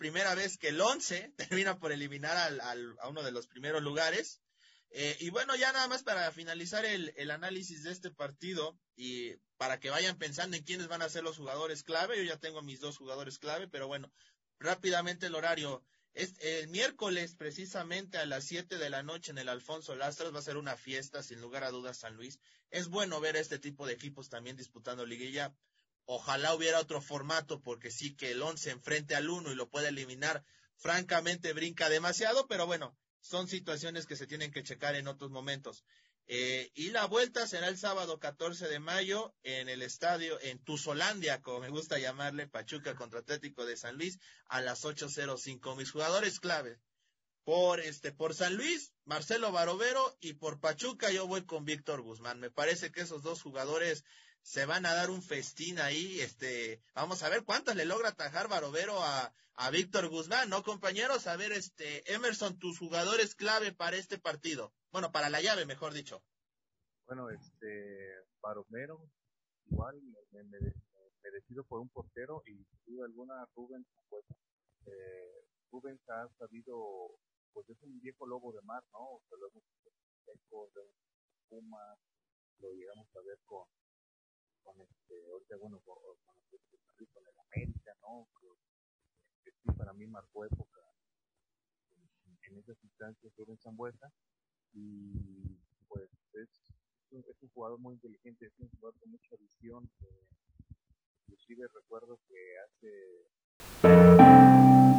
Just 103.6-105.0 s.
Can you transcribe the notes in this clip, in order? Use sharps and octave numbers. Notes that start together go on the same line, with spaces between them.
F2 A4 A#4 D#5
C2 C4 D4 G5